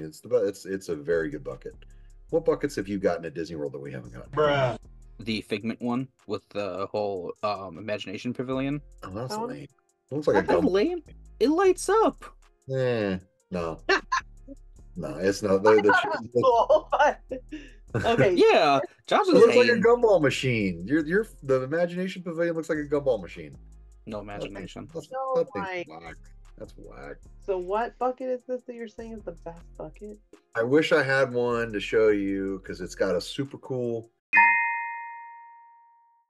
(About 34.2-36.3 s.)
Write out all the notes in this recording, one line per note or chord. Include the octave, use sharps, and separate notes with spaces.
A#5 A6 A#6 C7 D#7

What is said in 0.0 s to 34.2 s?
It's the it's it's a very good bucket. What buckets have you gotten at Disney World that we haven't gotten? The Figment one with the whole um, Imagination Pavilion. Oh, that's Oh. lame. Looks like a That's lame. It lights up. Eh, no. no, it's not. The, the, okay. Yeah, Josh it is looks like a gumball machine. Your your the imagination pavilion looks like a gumball machine. No imagination. That's, No, that whack. That's whack. So what bucket is this that you're saying is the best bucket? I wish I had one to show you because it's got a super cool.